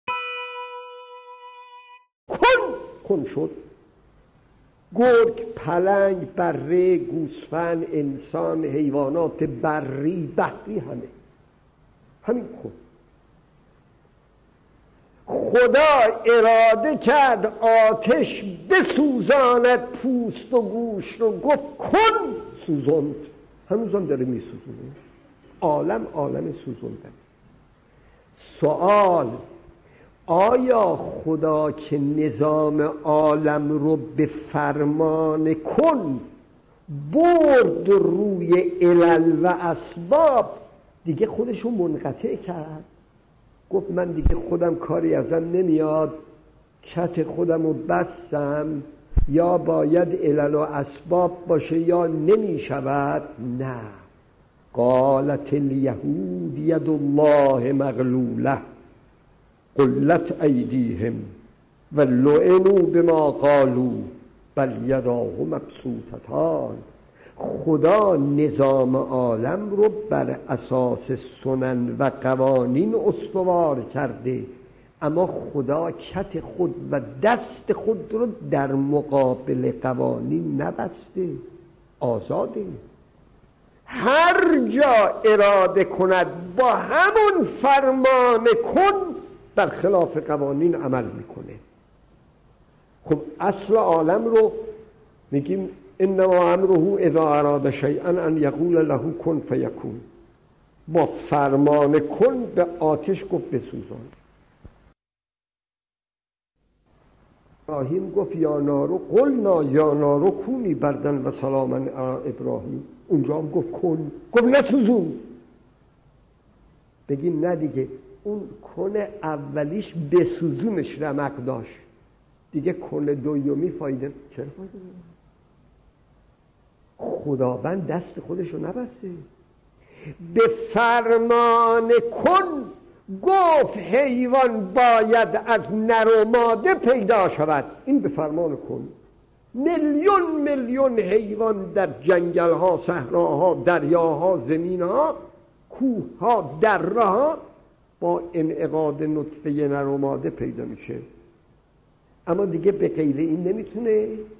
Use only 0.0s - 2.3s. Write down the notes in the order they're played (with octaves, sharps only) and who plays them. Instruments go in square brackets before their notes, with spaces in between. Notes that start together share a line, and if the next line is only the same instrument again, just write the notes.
[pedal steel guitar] B4 [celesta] B5 E6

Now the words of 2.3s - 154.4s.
کن کن شد. گرگ پلنگ بره گوسفند انسان حیوانات بری بحری همه. همین کن. خدا اراده کرد آتش بسوزاند پوست و گوش رو گفت کن سوزند. هنوزم داره میسوزونه. عالم عالم سوزندن سوال آیا خدا که نظام عالم رو به فرمان کن برد روی علل و اسباب دیگه خودشو منقطع کرد؟ گفت من دیگه خودم کاری ازم نمیاد. کت خودم رو بستم. یا باید علل و اسباب باشه یا نمی شود نه. قالت الیهود ید الله مغلوله. قلت ایدیهم و لعنوا بما قالوا بل یداه مبسوطتان. خدا نظام عالم رو بر اساس سنن و قوانین استوار کرده. اما خدا کت خود و دست خود رو در مقابل قوانین نبسته. آزاده. هر جا اراده کند با همون فرمان کن در خلاف قوانین عمل می‌کنه. خب اصل عالم رو میگیم انما امره اذا اراد شیئا ان یقول له کن فیکون. با فرمان کن به آتش گفت بسوزان. ابراهیم گفت یا نارو قلنا یا نارو کونی بردن و سلامن ابراهیم. اونجا هم گفت کن. گفت نسوزون. بگیم نه دیگه اون کن اولیش بسوزونش رمق داشت. دیگه کن دویومی فایده چرا؟ فایده خداوند دست خودش رو نبسته. به فرمان کن گفت حیوان باید از نر و ماده پیدا شود. این به فرمان کن. میلیون میلیون حیوان در جنگل ها صحراها دریاها زمین ها کوه ها دره ها با انعقاد نطفه نر و ماده پیدا میشه. اما دیگه به غیر این نمی‌تونه.